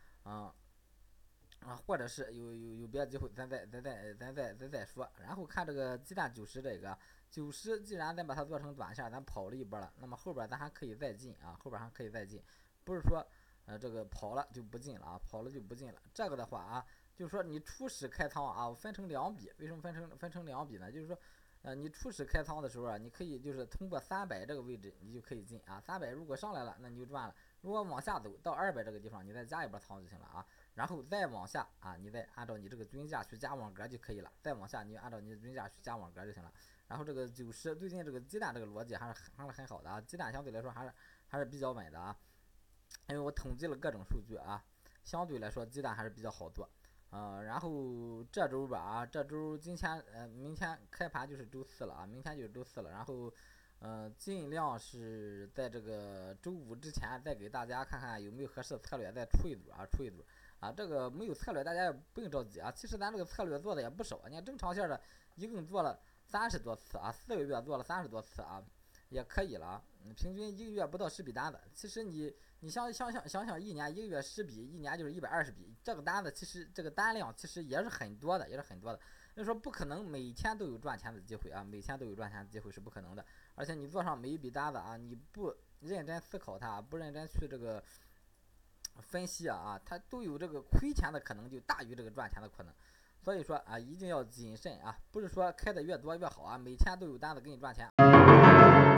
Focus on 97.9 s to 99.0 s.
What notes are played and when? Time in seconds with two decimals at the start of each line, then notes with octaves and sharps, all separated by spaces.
97.99 C#3
98.13 F#1
98.28 F#1 A4
98.43 F#2
98.58 C#3 A4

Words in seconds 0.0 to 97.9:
啊。啊，或者是有有有别的机会，咱再咱再咱再咱再说。然后看这个鸡蛋九十这个九十，既然咱把它做成短线，咱跑了一波了，那么后边咱还可以再进啊，后边还可以再进，不是说呃这个跑了就不进了啊，跑了就不进了。这个的话啊，就是说你初始开仓啊，分成两笔，为什么分成分成两笔呢？就是说呃，你初始开仓的时候啊，你可以就是通过三百这个位置，你就可以进啊。三百如果上来了，那你就赚了；如果往下走到二百这个地方，你再加一波仓就行了啊。然后再往下啊，你再按照你这个均价去加网格就可以了。再往下，你按照你的均价去加网格就行了。然后这个九十最近这个鸡蛋这个逻辑还是还是很好的啊，鸡蛋相对来说还是还是比较稳的啊。因为我统计了各种数据啊，相对来说鸡蛋还是比较好做。呃，然后这周吧啊，这周今天呃，明天开盘就是周四了啊，明天就是周四了。然后，嗯，尽量是在这个周五之前再给大家看看有没有合适的策略再出一组啊，出一组啊。这个没有策略，大家也不用着急啊。其实咱这个策略做的也不少，你看正常线的一共做了三十多次啊，四个月做了三十多次啊。也可以了，平均一个月不到十笔单子。其实你你想想想想想，一年一个月十笔，一年就是一百二十笔。这个单子其实这个单量其实也是很多的，也是很多的。就说不可能每天都有赚钱的机会啊，每天都有赚钱的机会是不可能的。而且你做上每一笔单子啊，你不认真思考它，不认真去这个分析啊啊，它都有这个亏钱的可能就大于这个赚钱的可能。所以说啊，一定要谨慎啊！不是说开的越多越好啊，每天都有单子给你赚钱。